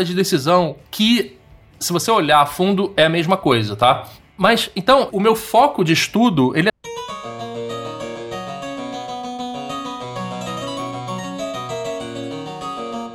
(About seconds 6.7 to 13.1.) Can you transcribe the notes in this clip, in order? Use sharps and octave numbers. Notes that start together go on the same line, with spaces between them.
A#4
B4
G#3 C#5
A#2
A#3
A#2
C#4 D#5
D#3
A#2 C#5
A#2
F#3 D#5
C#3
C#4 C#5
B2
B3
B3
B3
B3
C#3
C#4 D#5
B3
B2
F#3 C#5
B2
E5
E3 D#5
D#5
C#4
B5
B2 C#6
B2
F#3 C#6
A#5
C#4
G#3 E5
B2 D#5
A#3 E5
C#4 E5
A#2 F#5
C#4
D#3
F#3
C#4 G#4
A#2
A#3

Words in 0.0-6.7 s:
de decisão, que, se você olhar a fundo, é a mesma coisa, tá? Mas então, o meu foco de estudo, ele